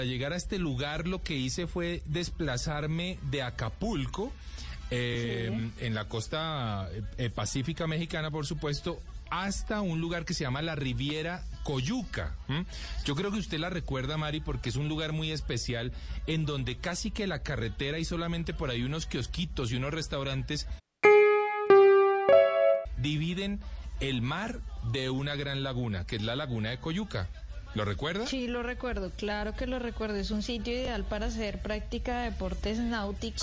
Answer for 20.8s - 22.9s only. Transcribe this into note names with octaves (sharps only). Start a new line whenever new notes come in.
G#4 C7 D7
G4
C#5 E5